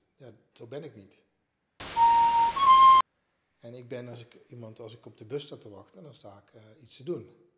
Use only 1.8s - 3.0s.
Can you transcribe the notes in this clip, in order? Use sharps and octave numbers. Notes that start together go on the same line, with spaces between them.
A#5
C#6
C6